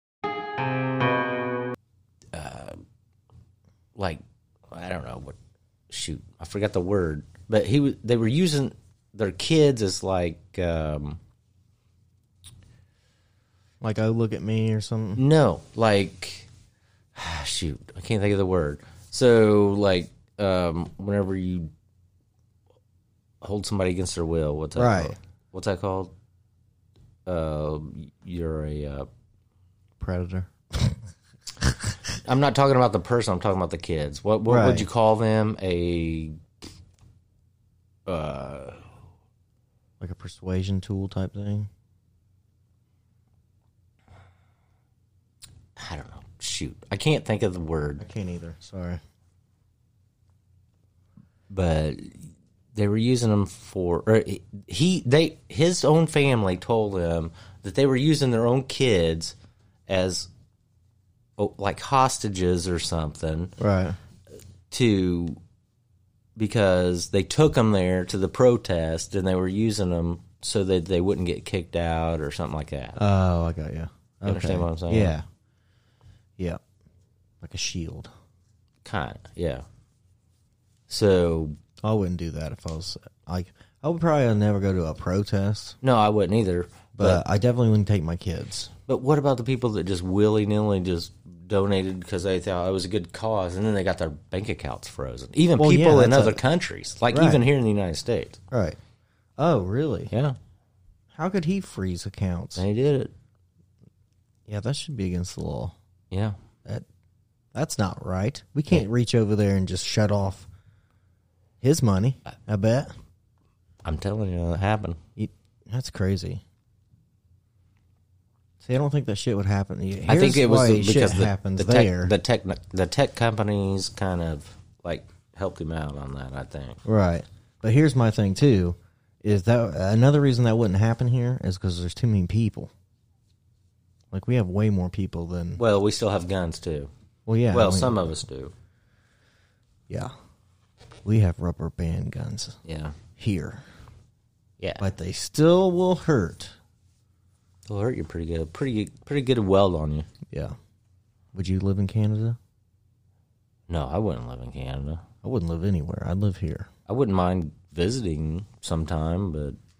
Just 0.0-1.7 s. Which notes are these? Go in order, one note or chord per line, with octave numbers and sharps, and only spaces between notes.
G#4
C3
B2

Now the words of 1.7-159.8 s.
uh, like I don't know what shoot I forgot the word, but he was they were using their kids as like." Um, Like, oh, look at me or something. No, like shoot, I can't think of the word. So like um whenever you hold somebody against their will, what's that Right. called? What's that called? Uh you're a uh Predator. I'm not talking about the person, I'm talking about the kids. What what Right. would you call them? A uh Like a persuasion tool type thing. I don't know. Shoot. I can't think of the word. I can't either. Sorry. but they were using them for or he they his own family told him that they were using their own kids as Oh, like hostages or something Right. to because they took them there to the protest and they were using them so that they wouldn't get kicked out or something like that. Oh, I got you. You understand what I'm saying? Yeah. Yeah. Like a shield. kind of, yeah. So I wouldn't do that if I was like. I would probably never go to a protest, no, I wouldn't either. But I definitely wouldn't take my kids. But what about the people that just willy nilly just donated because they thought it was a good cause, and then they got their bank accounts frozen? Even Well, people yeah, in other a- countries, like Right. even here in the United States. Right. Oh, really? Yeah, How could he freeze accounts? they did it. Yeah, that should be against the law. Yeah, That that's not right. We can't reach over there and just shut off his money. I bet. I'm telling you, that happened. You- That's crazy. See, I don't think that shit would happen. Here's I think it was the, because the, happens the there. tech, the tech, the tech companies kind of like helped him out on that. I think. Right. But here's my thing too, is that another reason that wouldn't happen here is because there's too many people. Like we have way more people than. Well, we still have guns too. Well, yeah. well, I mean, some of us do. Yeah, we have rubber band guns Yeah. here, Yeah. but they still will hurt. They'll hurt you pretty good. Pretty pretty good weld on you. Yeah. Would you live in Canada? No, I wouldn't live in Canada. I wouldn't live anywhere. I'd live here. I wouldn't mind visiting sometime, but